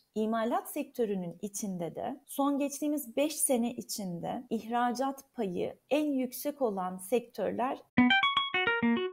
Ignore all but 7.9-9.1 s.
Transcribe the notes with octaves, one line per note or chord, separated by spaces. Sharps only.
B3
G5
C#6
C#6
F#4
A#4
A#3
F#4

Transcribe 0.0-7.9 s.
İmalat sektörünün içinde de son geçtiğimiz 5 sene içinde ihracat payı en yüksek olan sektörler